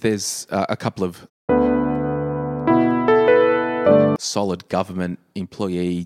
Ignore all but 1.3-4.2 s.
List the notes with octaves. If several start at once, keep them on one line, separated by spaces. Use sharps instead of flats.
D2 D3 B3 B4
B2 B3 E4
A4
B4
G2 D3 A3 D5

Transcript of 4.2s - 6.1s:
solid government employee